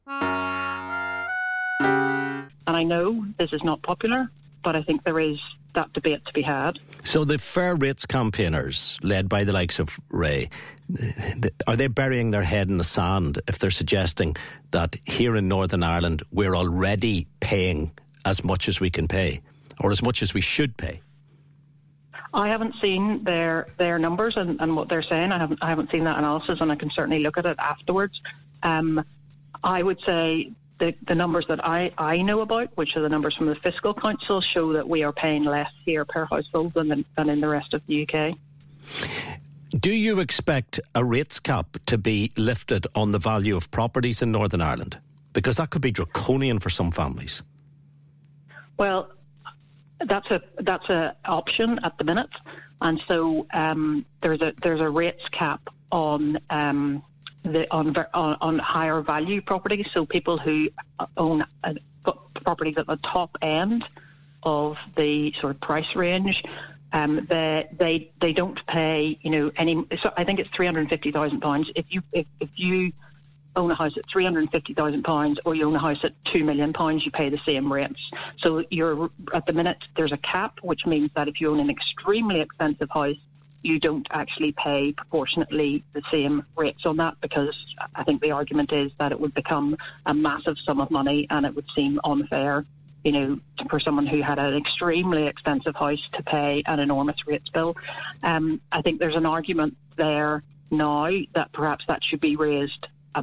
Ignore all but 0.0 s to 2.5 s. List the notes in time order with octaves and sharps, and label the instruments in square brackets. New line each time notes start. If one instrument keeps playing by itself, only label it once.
[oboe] C#4
[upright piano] F#2
[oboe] F5
F#5
[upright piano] C#3 G4